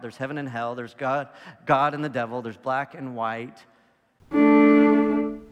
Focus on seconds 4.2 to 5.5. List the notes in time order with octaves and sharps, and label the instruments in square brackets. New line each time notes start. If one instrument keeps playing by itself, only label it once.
[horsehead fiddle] A3 D4